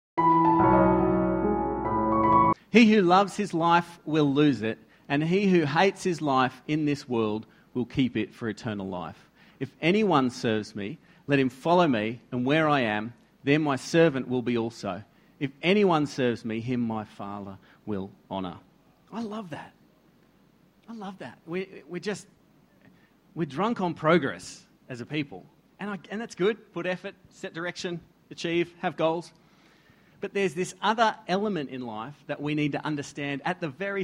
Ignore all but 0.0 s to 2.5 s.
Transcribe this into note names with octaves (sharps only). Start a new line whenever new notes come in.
E3 B5
A5
B1 C#5
D#5
B1
G#3
A2 B5
C#6
E3 B5
C#6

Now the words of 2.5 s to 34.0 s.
He who loves his life will lose it, and he who hates his life in this world will keep it for eternal life. If anyone serves me, let him follow me, and where I am, there my servant will be also. If anyone serves me, him my Father will honour. I love that. I love that. We, we're just, we're drunk on progress as a people. And, I, and that's good. Put effort, set direction, achieve, have goals. But there's this other element in life that we need to understand at the very